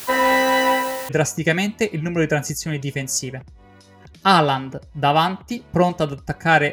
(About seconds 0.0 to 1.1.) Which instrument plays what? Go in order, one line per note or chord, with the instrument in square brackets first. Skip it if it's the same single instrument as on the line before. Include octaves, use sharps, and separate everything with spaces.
[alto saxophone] C4 [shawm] B5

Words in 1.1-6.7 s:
drasticamente il numero di transizioni difensive. Haaland davanti, pronto ad attaccare